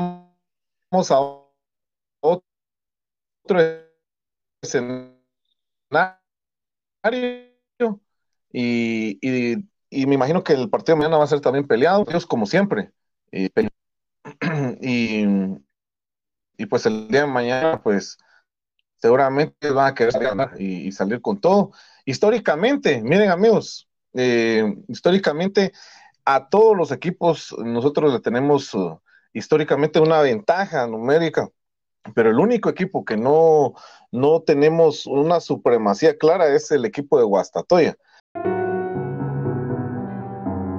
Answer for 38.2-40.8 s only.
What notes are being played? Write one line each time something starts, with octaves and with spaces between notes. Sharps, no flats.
F4
F#3 F#4
F#3
C#2
C#2
B2
B2
G3
G3
F#2